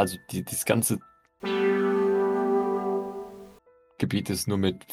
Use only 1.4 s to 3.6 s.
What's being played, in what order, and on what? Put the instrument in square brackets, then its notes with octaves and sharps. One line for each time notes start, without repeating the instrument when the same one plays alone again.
[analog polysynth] G3 A3 B3 [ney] G4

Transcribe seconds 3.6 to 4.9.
Gebiet ist nur mit